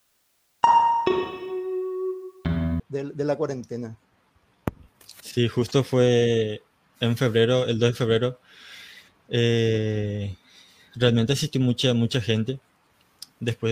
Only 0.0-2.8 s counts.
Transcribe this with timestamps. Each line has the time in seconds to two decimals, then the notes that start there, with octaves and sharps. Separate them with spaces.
0.64 A#5
1.07 F#4
2.46 E2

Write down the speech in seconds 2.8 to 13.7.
de- de la cuarentena. Sí, justo fue en febrero, el 2 de febrero. eh, realmente asistió mucha, mucha gente. Después